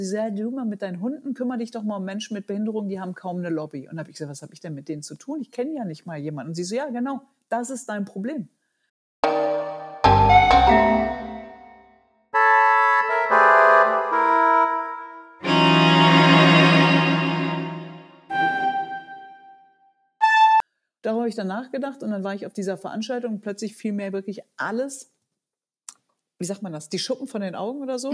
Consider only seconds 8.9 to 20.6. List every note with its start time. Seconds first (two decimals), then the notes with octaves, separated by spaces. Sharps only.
9.24 D#3 D5 G5
10.04 G1 G2 C4 G4 A#4 G#5 A5
10.29 F#5
10.51 C2 C4 C#4
10.67 A3 B3 G4 E5 F5 A#5
12.34 A4 C#5 A5 B5
13.09 A#4 E5
13.31 A3 G4 G#4 B4 C5 D5
14.12 E4 A#4
15.44 E3 F#3 C#4 D#4 F4
18.32 G5
20.22 A5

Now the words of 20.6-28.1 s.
Darüber habe ich dann nachgedacht und dann war ich auf dieser Veranstaltung und plötzlich fiel mir wirklich alles wie sagt man das, die Schuppen von den Augen oder so.